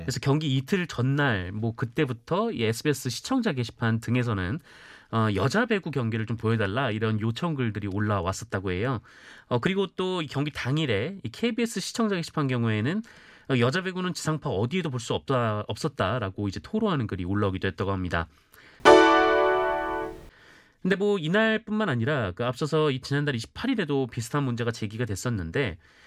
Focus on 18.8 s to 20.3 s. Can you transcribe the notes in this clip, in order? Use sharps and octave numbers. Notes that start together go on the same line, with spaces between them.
E4 F#4 A4 D5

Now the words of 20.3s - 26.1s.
근데 뭐 이날뿐만 아니라 그 앞서서 이 지난달 28일에도 비슷한 문제가 제기가 됐었는데